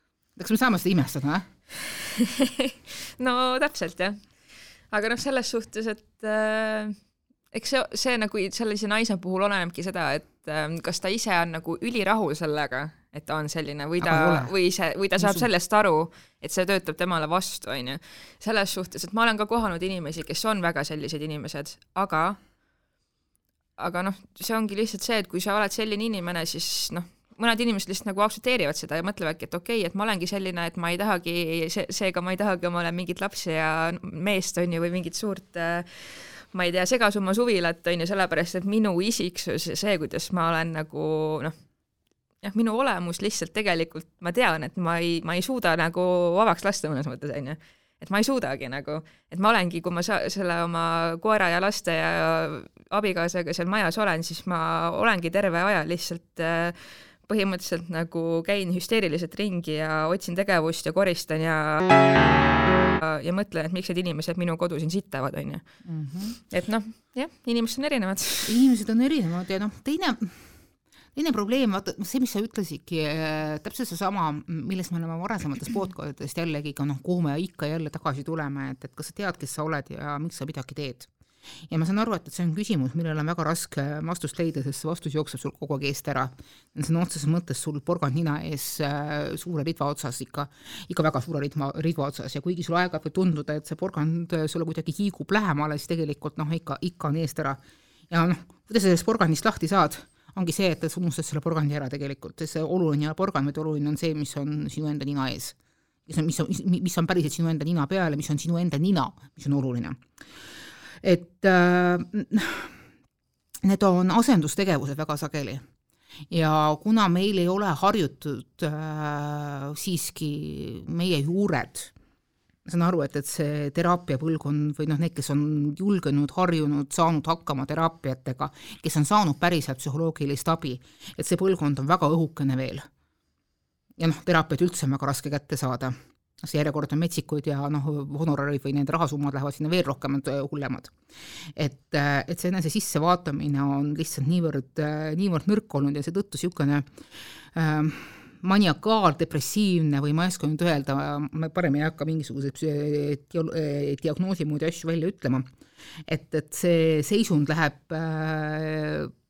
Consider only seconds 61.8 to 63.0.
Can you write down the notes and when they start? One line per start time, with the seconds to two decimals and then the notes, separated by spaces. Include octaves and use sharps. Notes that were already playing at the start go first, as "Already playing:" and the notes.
Already playing: F#3
61.90 C#3 E5 G#5
62.15 D#2
62.41 D#2
62.67 F#3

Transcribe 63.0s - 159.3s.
ja mõtlen, et miks need inimesed minu kodu siin sittavad, on ju. Mhm. et noh, jah, inimesed on erinevad. inimesed on erinevad ja noh, teine teine probleem, vaata see, mis sa ütlesidki äh,, täpselt seesama, millest me oleme varasemates podcast'idest jällegi ka noh, kuhu me ikka jälle tagasi tuleme, et, et kas sa tead, kes sa oled ja miks sa midagi teed ja ma saan aru, et, et see on küsimus, millele on väga raske vastust leida, sest see vastus jookseb sul kogu aeg eest ära. sõna otseses mõttes sul porgand nina ees äh, suure ridva otsas ikka, ikka väga suure ridva, ridva otsas ja kuigi sul aeg-ajalt võib tunduda, et see porgand sulle kuidagi hiigub lähemale, siis tegelikult noh, ikka, ikka on eest ära. ja noh, kuidas sa sellest porgandist lahti saad, ongi see, et sa unustad selle porgandi ära tegelikult, sest see oluline ei ole porgand, vaid oluline on see, mis on sinu enda nina ees mis on, mis on, mis on päriselt sinu enda nina peal ja mis on sinu enda nina, mis on oluline. Et äh, need on asendustegevused väga sageli ja kuna meil ei ole harjutud äh, siiski meie juured ma saan aru, et, et see teraapiapõlvkond või noh, need, kes on julgenud, harjunud, saanud hakkama teraapiatega, kes on saanud päriselt psühholoogilist abi, et see põlvkond on väga õhukene veel. ja noh, teraapiat üldse on väga raske kätte saada, see järjekord on metsikud ja noh, honorarid või need rahasummad lähevad sinna veel rohkem hullemad. et, et see enese sissevaatamine on lihtsalt niivõrd, niivõrd nõrk olnud ja seetõttu niisugune äh, maniakaal-depressiivne või ma ei oska nüüd öelda, ma parem ei hakka mingisuguseid diagnoosi moodi asju välja ütlema, et, et see seisund läheb äh,